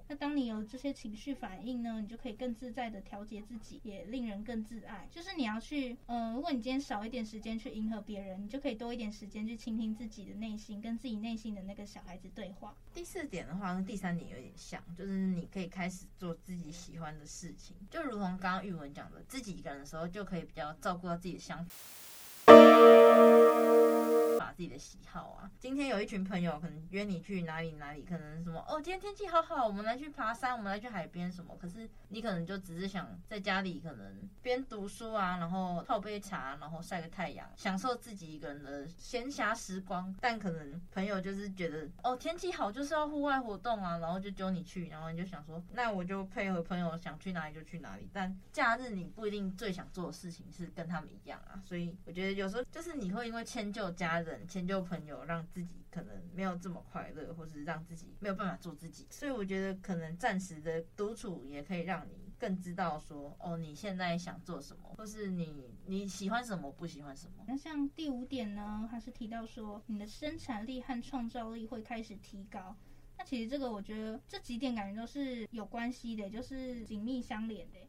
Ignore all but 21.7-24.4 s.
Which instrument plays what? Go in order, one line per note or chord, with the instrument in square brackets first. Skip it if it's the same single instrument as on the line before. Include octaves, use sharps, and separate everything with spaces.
[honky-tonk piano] A#3 D#4 D5 E5